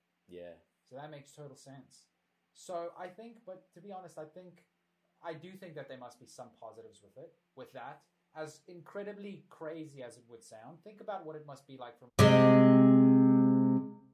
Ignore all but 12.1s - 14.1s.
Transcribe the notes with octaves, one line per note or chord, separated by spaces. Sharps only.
C3 G#3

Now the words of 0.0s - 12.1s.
yeah. So that makes total sense. So I think, but to be honest, I think I do think that there must be some positives with it, with that. As incredibly crazy as it would sound, think about what it must be like from